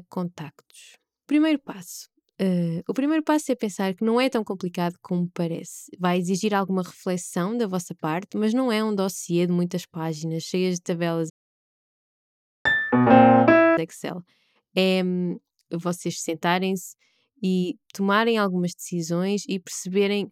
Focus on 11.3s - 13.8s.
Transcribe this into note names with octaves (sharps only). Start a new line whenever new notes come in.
A6
B2
A#2 C4
E4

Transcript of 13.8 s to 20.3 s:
Excel. É um, vocês sentarem-se e tomarem algumas decisões e perceberem,